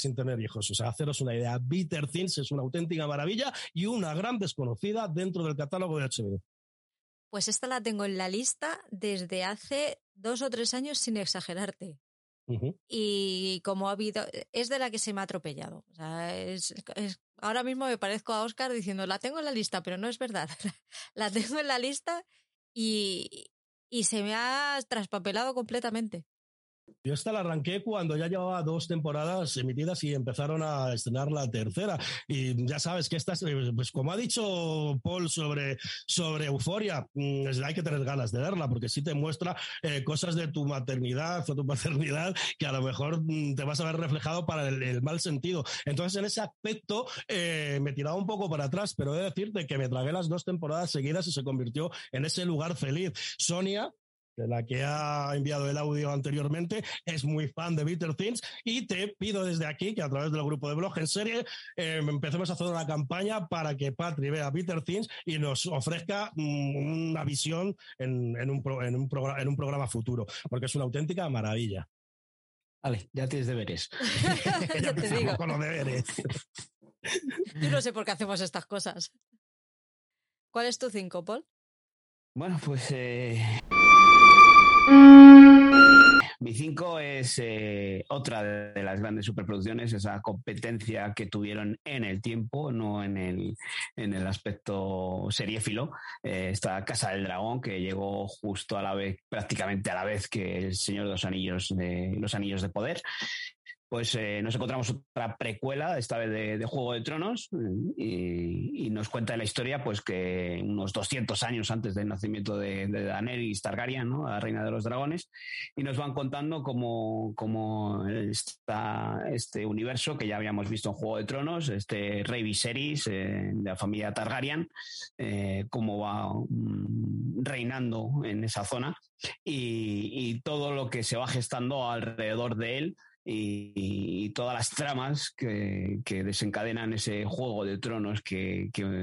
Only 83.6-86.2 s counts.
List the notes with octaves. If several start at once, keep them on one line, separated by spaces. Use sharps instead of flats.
D6
C#4
F6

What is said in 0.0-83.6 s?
sin tener hijos. O sea, haceros una idea. Bitter Things es una auténtica maravilla y una gran desconocida dentro del catálogo de HBO. Pues esta la tengo en la lista desde hace dos o tres años sin exagerarte. Y como ha habido, es de la que se me ha atropellado. O sea, es, ahora mismo me parezco a Oscar diciendo, la tengo en la lista, pero no es verdad. la tengo en la lista y, y se me ha traspapelado completamente. Yo esta la arranqué cuando ya llevaba dos temporadas emitidas y empezaron a estrenar la tercera. Y ya sabes que esta, pues como ha dicho Paul sobre, sobre Euforia, mm, hay que tener ganas de verla porque sí te muestra eh, cosas de tu maternidad o tu paternidad que a lo mejor mm, te vas a ver reflejado para el, mal sentido. Entonces, en ese aspecto eh, me tiraba un poco para atrás, pero he de decirte que me tragué las dos temporadas seguidas y se convirtió en ese lugar feliz. Sonia, la que ha enviado el audio anteriormente, es muy fan de Bitter Things y te pido desde aquí que a través del grupo de blog en serie eh, empecemos a hacer una campaña para que Patri vea Bitter Things y nos ofrezca mm, una visión en, en, un en, un en un programa futuro, porque es una auténtica maravilla. Vale, ya tienes deberes. ya te digo. con los deberes. Yo no sé por qué hacemos estas cosas. ¿Cuál es tu cinco, Paul? Bueno, pues eh,